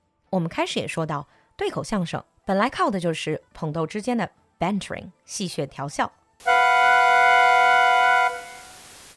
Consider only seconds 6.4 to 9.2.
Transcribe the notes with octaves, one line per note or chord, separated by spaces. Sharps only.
B4 F5 F#5 F#6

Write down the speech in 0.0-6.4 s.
我们开始也说到，对口相声本来靠的就是捧逗之间的 bantering 戏谑调笑。